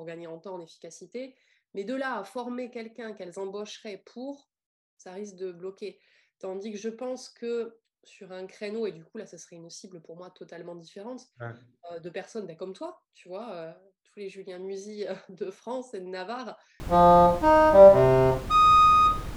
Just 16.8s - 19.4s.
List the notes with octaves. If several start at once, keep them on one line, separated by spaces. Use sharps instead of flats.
F3
D#4
G3
C3
D#6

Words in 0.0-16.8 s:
gagner en temps, en efficacité. Mais de là à former quelqu'un qu'elles embaucheraient pour, ça risque de bloquer. Tandis que je pense que sur un créneau, et du coup, là, ça serait une cible pour moi totalement différente, euh, de personnes ben, comme toi, tu vois, euh, tous les Julien Musy de France et de Navarre,